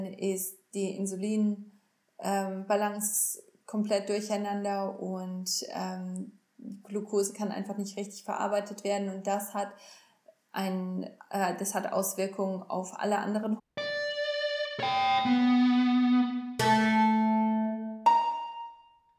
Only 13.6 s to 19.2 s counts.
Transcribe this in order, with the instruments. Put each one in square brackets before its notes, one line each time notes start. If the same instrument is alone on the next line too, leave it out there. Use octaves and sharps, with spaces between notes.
[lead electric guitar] D5
C#5 G5
B3
[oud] A3
[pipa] A#5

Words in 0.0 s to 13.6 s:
ist die Insulinbalance ähm, komplett durcheinander und ähm, Glucose kann einfach nicht richtig verarbeitet werden und das hat ein, äh, das hat Auswirkungen auf alle anderen